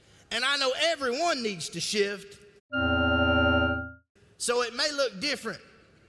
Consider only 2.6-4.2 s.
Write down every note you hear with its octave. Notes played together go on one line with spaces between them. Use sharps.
E2 A2 C4 D5 F6